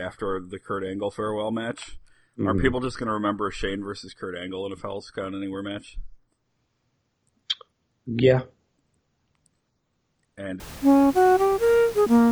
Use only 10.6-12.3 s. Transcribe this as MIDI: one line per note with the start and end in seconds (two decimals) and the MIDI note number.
10.83 11.09 61
11.15 11.36 66
11.38 11.56 67
11.60 11.84 70
11.95 12.04 68
12.08 12.29 58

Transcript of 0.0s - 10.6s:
after the Kurt Angle farewell match, are Mhm. people just going to remember Shane versus Kurt Angle in a Falls Count Anywhere match? Yeah. And